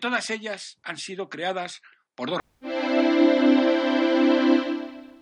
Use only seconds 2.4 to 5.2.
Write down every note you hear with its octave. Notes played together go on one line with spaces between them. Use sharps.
C4 D4 E4 C5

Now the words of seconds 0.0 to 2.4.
todas ellas han sido creadas por dos